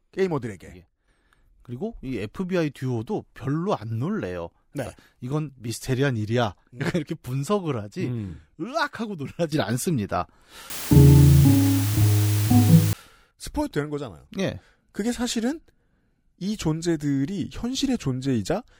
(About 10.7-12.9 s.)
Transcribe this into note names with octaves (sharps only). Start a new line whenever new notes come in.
E2 C#3 D4
D4
G#2 C#4
G#2
G#2 B3
E3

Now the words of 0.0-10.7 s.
게이머들에게. 예. 그리고 이 FBI 듀오도 별로 안 놀래요. 네. 그러니까 이건 미스테리한 일이야. 약간 이렇게 분석을 하지, 음. 으악 하고 놀라질 않습니다.